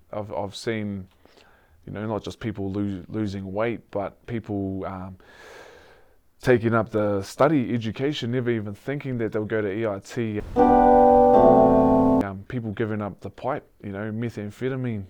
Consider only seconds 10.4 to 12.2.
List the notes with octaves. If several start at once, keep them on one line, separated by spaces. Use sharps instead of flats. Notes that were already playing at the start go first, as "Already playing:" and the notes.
B3 D4 G4 D5
C3 F#3 A3 C4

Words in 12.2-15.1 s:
Um, people giving up the pipe, you know, methamphetamine.